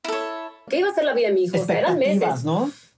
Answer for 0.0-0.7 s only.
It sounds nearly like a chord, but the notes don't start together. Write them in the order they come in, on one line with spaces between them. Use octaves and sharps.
E4 A4 C#5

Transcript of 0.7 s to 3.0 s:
que iba a ser la vida de mi hijo. eran meses. ¿no?